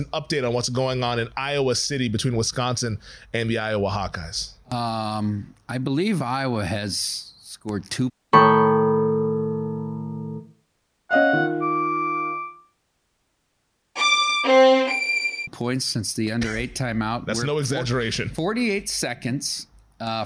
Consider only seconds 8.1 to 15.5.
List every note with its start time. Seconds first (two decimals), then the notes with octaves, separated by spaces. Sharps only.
8.33 A2 D#3 A4 G5 B5 C#6
11.11 C#4 D#5 F5 F#5
11.33 D#3 F4
11.62 D6
13.98 D6
14.45 C4
14.91 D7